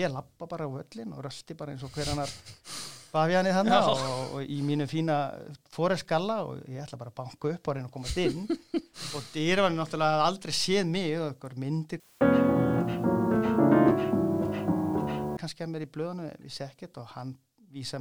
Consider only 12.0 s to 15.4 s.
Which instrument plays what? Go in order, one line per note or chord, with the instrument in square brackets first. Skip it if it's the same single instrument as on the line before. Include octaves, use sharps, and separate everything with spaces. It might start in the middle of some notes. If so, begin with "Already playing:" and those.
[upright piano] F1 B3 C#4
E2 B2
A#1
A2 F#3 A#3
C#2 A3
A#3
C#3 E3 D4 E4
D#4 F4
G#1 E4 F#4
G2 E3
G#1
F#2 D#3 F#3
D2